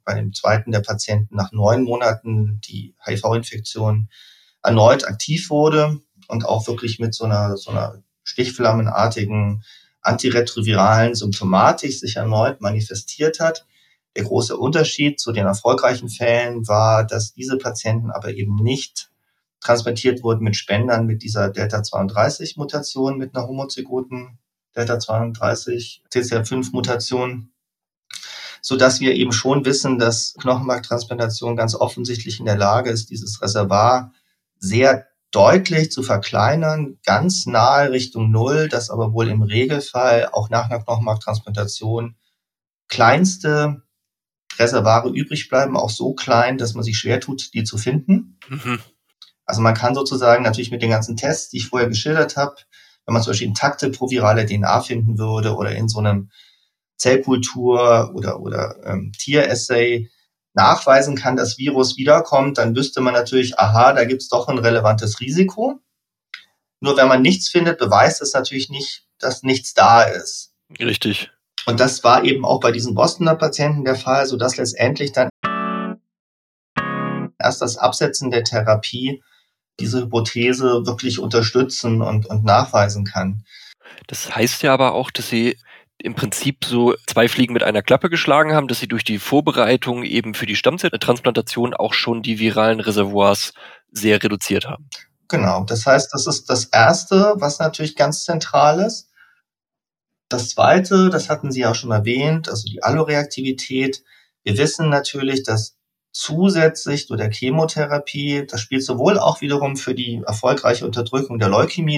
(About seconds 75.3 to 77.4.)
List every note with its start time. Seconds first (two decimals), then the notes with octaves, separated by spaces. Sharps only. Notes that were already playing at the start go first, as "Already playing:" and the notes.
75.44 F#3 A3 C#4 D5 E5
76.77 C#3 F3 G#3 B3 C#5 D#5